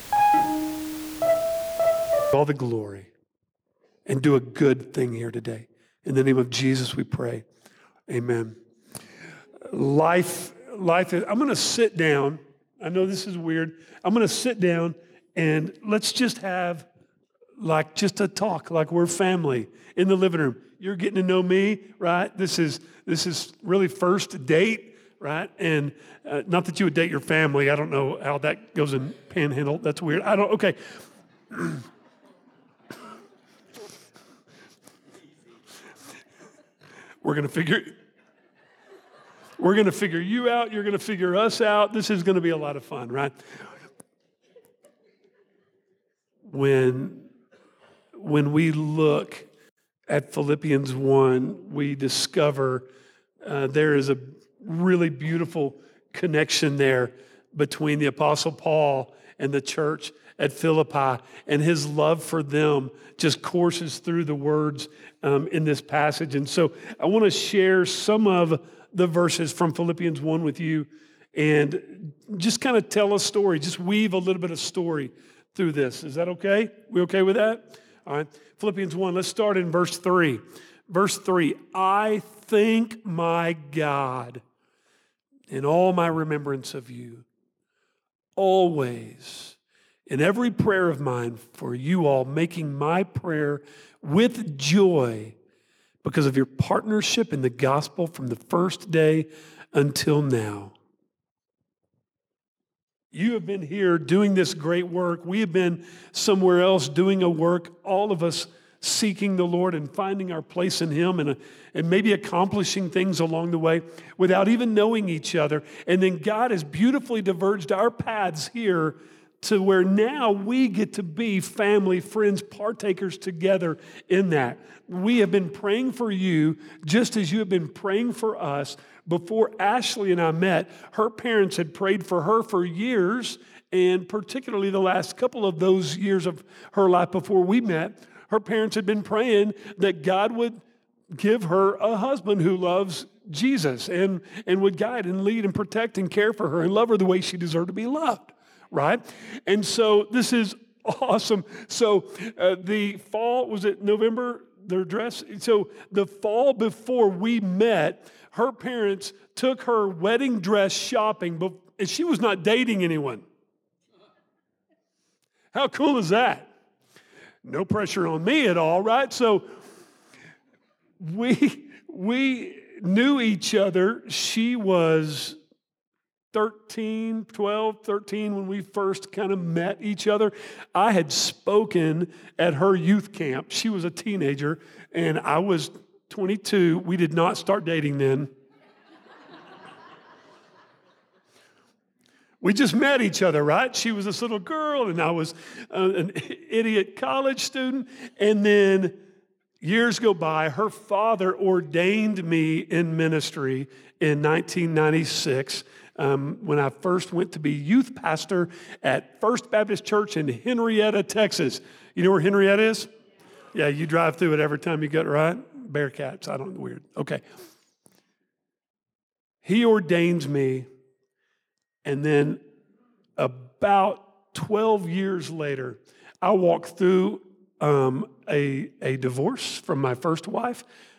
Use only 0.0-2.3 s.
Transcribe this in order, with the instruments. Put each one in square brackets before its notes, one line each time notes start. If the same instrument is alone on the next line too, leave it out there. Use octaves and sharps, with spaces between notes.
[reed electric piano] G#5
D#4
E5
E5
D5